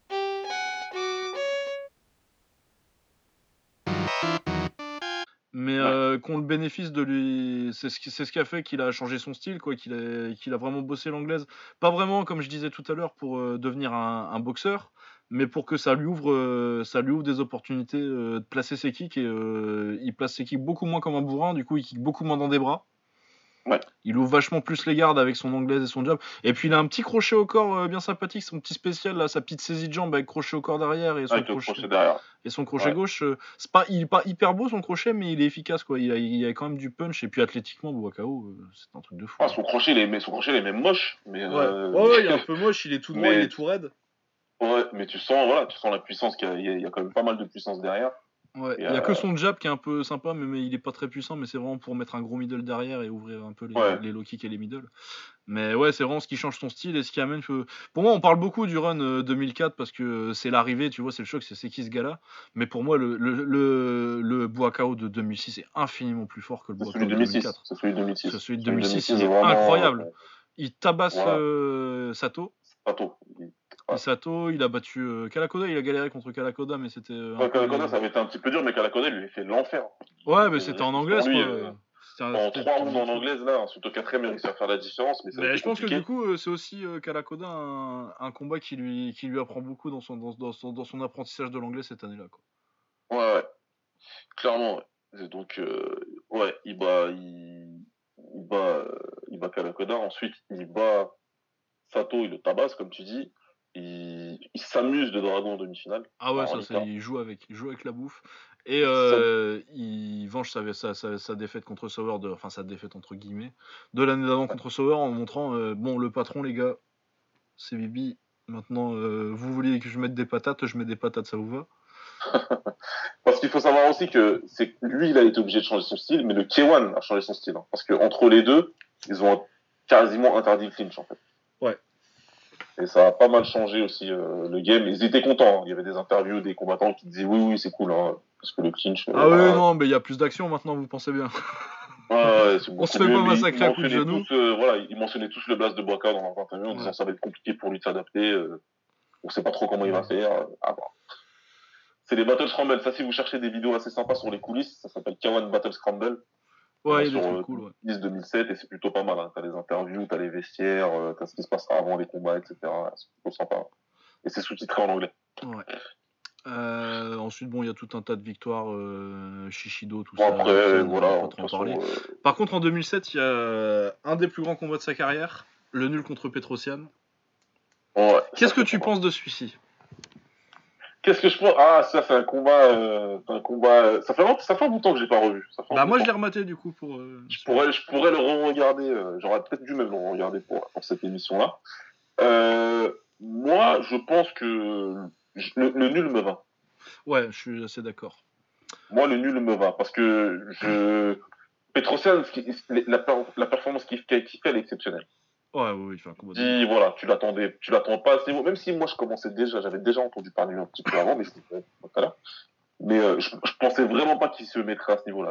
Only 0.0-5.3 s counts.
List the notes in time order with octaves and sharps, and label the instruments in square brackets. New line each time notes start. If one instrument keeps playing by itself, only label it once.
[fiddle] G4
F#5 G#5
F#4 D6
C#5
[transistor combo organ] G2 D#3 F3 F#3
B4 C#5 D#5 E5 G5 A#5
E3 D4 E4 F4 C5
E2 D#3 F#3
D4
F4 G5 G#5